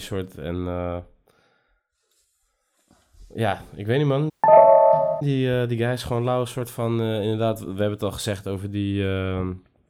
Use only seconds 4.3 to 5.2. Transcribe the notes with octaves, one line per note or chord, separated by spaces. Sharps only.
C#5 D#5 E5 A5